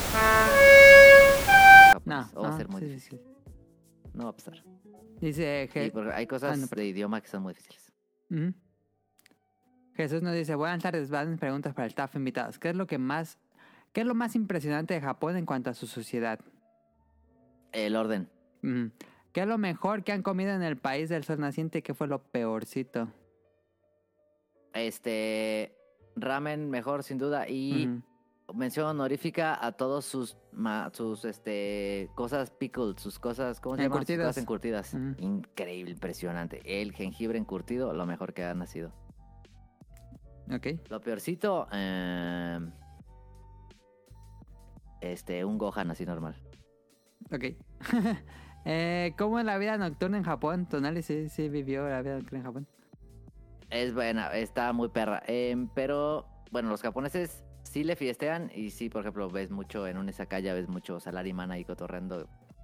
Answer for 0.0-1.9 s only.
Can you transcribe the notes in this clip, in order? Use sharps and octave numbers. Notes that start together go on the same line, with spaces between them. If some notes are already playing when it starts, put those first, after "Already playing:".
A3
C#5
G5